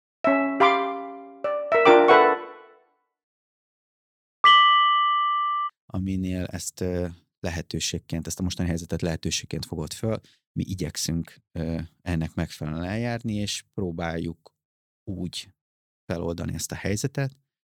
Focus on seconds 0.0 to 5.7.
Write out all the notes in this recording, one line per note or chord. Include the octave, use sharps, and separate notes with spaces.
C#4 E5
G4 F5 B5 C6 D6
D5
A#4 E5
D4 F4 A#4 G5 D6
A4 B4 E5 F#5 C#6
D6 B6 F#7 G7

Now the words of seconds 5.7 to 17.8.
aminél ezt lehetőségként, ezt a mostani helyzetet lehetőségként fogod föl. Mi igyekszünk ennek megfelelően eljárni, és próbáljuk úgy feloldani ezt a helyzetet,